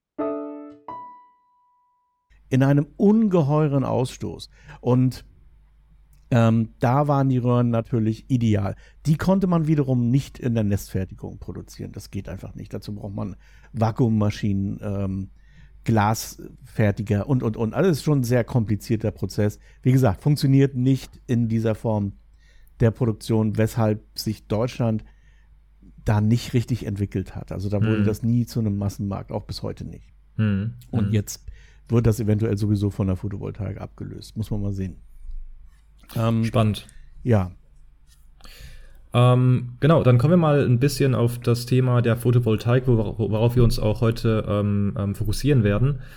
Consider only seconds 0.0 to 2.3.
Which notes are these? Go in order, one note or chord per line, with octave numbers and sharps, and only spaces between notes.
D4 A4 E5 D#6
B5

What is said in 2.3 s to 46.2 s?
in einem ungeheuren Ausstoß. Und ähm, da waren die Röhren natürlich ideal. Die konnte man wiederum nicht in der Nestfertigung produzieren. Das geht einfach nicht. Dazu braucht man Vakuummaschinen. Ähm, glasfertiger und, und, und. Alles schon ein sehr komplizierter Prozess. Wie gesagt, funktioniert nicht in dieser Form der Produktion, weshalb sich Deutschland da nicht richtig entwickelt hat. Also da wurde hm. das nie zu einem Massenmarkt, auch bis heute nicht. Hm. Und hm. jetzt wird das eventuell sowieso von der Photovoltaik abgelöst. Muss man mal sehen. Ähm, Spannend. Ja, ähm, genau, dann kommen wir mal ein bisschen auf das Thema der Photovoltaik, worauf wir uns auch heute ähm, ähm, fokussieren werden.